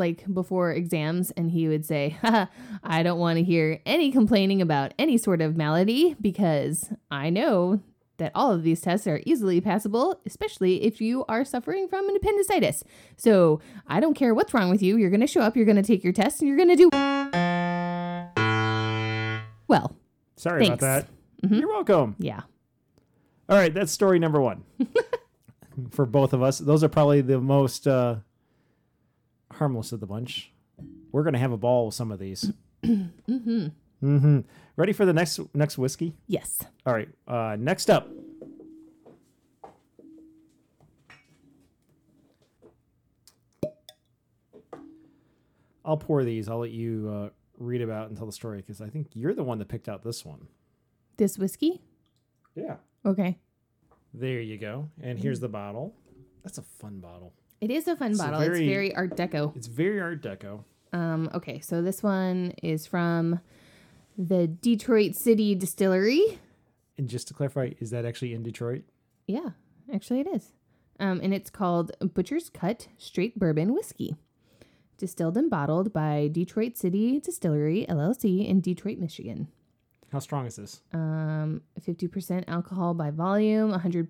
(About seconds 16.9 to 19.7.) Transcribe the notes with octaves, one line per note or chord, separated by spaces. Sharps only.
C#4
F3
A2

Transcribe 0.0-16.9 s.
like before exams and he would say, I don't want to hear any complaining about any sort of malady because I know that all of these tests are easily passable, especially if you are suffering from an appendicitis. So I don't care what's wrong with you. You're going to show up, you're going to take your test, and you're going to do